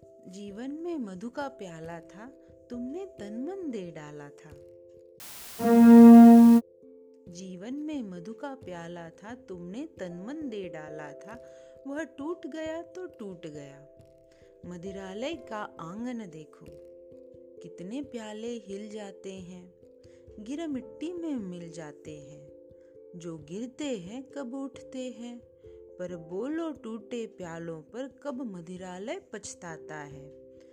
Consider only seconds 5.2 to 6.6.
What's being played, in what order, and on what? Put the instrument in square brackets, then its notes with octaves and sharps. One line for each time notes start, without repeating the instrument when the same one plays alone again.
[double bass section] A#3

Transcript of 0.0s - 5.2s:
जीवन में मधु का प्याला था, तुमने तन मन दे डाला था।